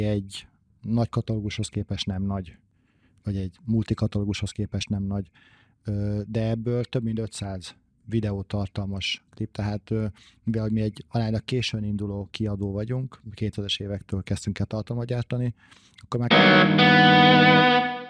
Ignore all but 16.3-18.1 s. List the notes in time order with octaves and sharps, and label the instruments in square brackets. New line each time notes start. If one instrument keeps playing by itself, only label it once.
[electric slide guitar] G2 D#3 A#3 [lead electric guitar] F#3 B3
[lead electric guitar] B3